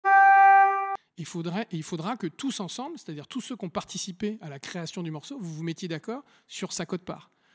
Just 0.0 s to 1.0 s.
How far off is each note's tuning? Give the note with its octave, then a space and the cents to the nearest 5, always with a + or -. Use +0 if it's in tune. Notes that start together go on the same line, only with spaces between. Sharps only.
G4 +0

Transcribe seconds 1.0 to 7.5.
Il faudra, il faudra que tous ensemble, c'est-à-dire tous ceux qui ont participé à la création du morceau, vous vous mettiez d'accord sur sa cote-part.